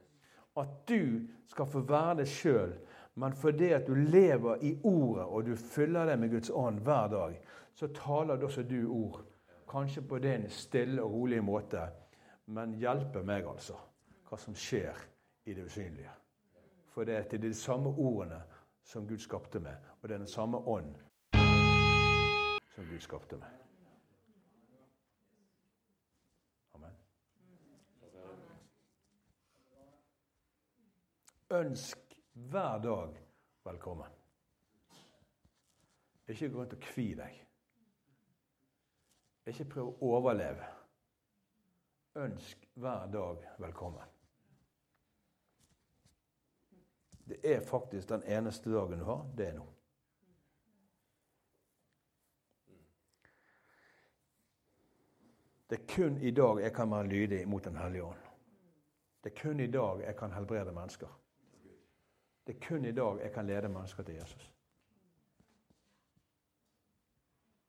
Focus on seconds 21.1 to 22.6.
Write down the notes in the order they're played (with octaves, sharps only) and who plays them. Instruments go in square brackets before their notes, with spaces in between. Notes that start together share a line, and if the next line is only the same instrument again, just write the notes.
[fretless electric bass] D2 G#2 [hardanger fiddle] G#4